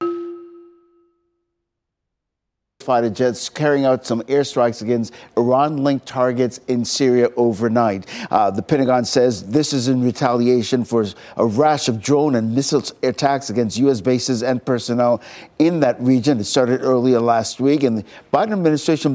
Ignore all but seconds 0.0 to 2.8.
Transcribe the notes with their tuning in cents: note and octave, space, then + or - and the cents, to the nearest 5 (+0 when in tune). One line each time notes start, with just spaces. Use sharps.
F4 -25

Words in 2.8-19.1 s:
fighter jets carrying out some airstrikes against Iran-linked targets in Syria overnight. Uh, the Pentagon says this is in retaliation for a rash of drone and missile attacks against U.S. bases and personnel in that region. It started earlier last week, and the Biden administration